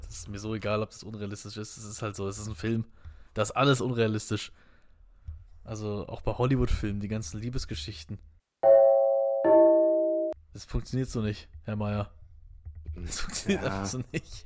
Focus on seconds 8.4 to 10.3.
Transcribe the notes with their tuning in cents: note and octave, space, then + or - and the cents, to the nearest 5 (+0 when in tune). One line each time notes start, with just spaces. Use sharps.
C#5 -25 E5 +0 G5 +0
E4 +15 G4 +0 D#5 +0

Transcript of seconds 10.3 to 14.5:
Das funktioniert so nicht, Herr Meier. Das funktioniert Ja. einfach so nicht.